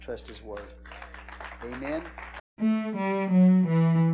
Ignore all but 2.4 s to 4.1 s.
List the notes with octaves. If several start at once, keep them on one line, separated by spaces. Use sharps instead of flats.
A3
G3
F#3
E3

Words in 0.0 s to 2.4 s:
Trust His Word. Amen.